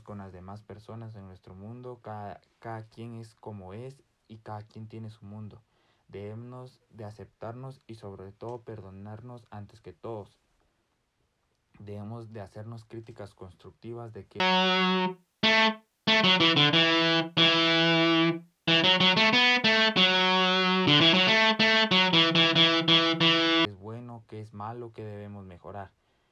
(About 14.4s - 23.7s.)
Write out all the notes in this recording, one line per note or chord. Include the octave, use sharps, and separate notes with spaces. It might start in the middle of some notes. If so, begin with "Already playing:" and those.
Already playing: F#3
A3
A3
F#3
E3
D3
E3
E3
E3
F#3
F#3
A3
B3
A3
F#3
D3
E3
F#3
A3
A3
F#3
E3
E3
E3
E3
E3